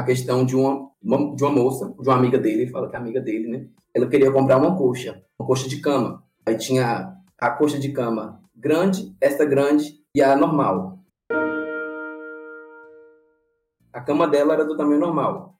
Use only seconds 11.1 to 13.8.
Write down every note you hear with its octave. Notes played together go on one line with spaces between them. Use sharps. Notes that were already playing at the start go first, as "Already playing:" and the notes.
D#4 A#4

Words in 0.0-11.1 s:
questão de uma, uma, de uma moça, de uma amiga dele, ele fala que é amiga dele, né? Ela queria comprar uma coxa, uma coxa de cama. Aí tinha a coxa de cama grande, esta grande e a normal.